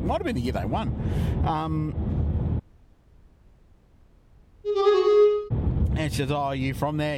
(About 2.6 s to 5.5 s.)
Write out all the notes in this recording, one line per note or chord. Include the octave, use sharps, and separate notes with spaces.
G#4
G4
G#4
F#4
G#4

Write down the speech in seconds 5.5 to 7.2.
and she says, Oh, are you from there?